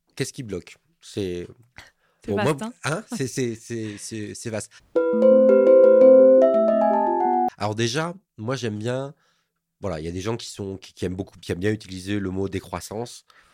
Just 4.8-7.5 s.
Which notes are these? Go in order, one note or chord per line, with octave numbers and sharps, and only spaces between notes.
E4 B4
A3
C5
C4
G4 B4
E4 C5
A3 B4
C4 C5
G4
E4 E5
A3 E5
C4 D#5
G#5
G4 A5
F4 G#5
F#5
B3
F#5